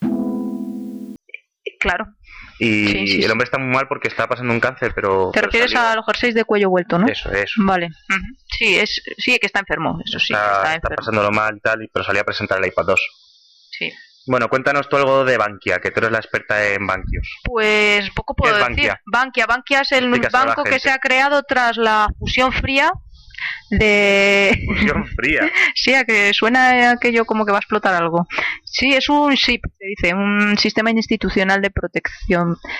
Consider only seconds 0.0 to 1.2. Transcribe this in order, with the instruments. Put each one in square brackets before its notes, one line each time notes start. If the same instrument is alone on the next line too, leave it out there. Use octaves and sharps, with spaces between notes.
[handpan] G#3 A3 B3 C4 E4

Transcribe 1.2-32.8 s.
Claro. Y Sí, sí, el hombre está muy mal porque está pasando un cáncer, pero... Te pero refieres salió. a los jerseys de cuello vuelto, ¿no? Eso, eso. Vale. Sí, es, sí que está enfermo, eso sí, que está, está está enfermo. pasándolo mal y tal, pero salía a presentar el iPad 2. Sí. Bueno, cuéntanos tú algo de Bankia, que tú eres la experta en banquios. Pues poco puedo decir. Bankia? Bankia, Bankia es el banco que se ha creado tras la fusión fría de Fusión fría. Sí, a que suena aquello como que va a explotar algo. Sí, es un SIP, se dice, un sistema institucional de protección.